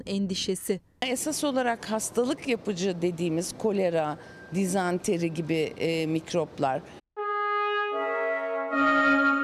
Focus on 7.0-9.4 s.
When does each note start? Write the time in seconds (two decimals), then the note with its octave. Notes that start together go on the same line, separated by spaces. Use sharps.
7.17 G#4
7.93 C#4 A#4 E5
8.71 C#4 D#5 F6